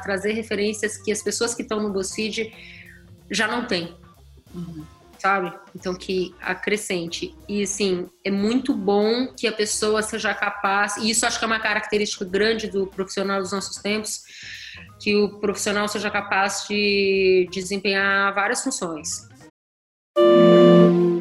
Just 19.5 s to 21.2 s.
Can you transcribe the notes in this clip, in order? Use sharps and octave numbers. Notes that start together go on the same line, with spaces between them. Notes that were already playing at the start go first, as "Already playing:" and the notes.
F3 A3 B3 F4 D5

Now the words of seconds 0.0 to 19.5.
trazer referências que as pessoas que estão no BuzzFeed já não têm. Uhum. Sabe? Então, que acrescente. E, assim, é muito bom que a pessoa seja capaz, e isso acho que é uma característica grande do profissional dos nossos tempos, que o profissional seja capaz de desempenhar várias funções.